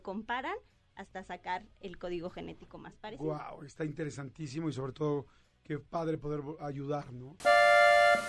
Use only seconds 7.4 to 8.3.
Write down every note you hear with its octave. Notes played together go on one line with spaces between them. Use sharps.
D5 F5 F6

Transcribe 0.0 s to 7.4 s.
comparan hasta sacar el código genético más parecido. Wow, está interesantísimo y sobre todo qué padre poder ayudar, ¿no?